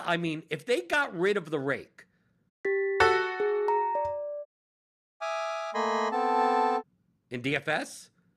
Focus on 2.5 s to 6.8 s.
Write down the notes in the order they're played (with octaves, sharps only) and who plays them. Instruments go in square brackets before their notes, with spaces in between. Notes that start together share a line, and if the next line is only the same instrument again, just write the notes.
[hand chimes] G4 A6 B6
[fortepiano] F#4 A4
[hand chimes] G#4
A#5
D5
[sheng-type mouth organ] E5 G#5 D6 D#6 F6
A3 A#3 D#5 G#5 B5 C6
B3 C4 A4 A5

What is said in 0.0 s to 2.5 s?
I mean, if they got rid of the rake